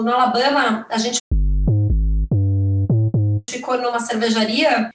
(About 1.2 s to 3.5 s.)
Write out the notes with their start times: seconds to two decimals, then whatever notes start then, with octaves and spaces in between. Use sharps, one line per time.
1.31 G1
1.67 G#2
1.90 G#1
2.31 G2
2.90 A2
3.14 G#2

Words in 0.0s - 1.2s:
no Alabama, a gente